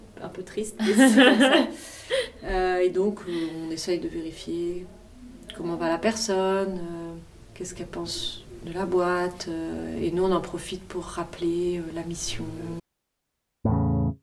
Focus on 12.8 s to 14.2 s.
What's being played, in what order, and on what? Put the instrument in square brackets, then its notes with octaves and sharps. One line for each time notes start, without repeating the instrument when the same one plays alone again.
[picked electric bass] A2
E2
C#3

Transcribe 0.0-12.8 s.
un peu triste. euh, et donc, on essaye de vérifier comment va la personne, euh, qu'est-ce qu'elle pense de la boîte. Euh, et nous, on en profite pour rappeler la mission,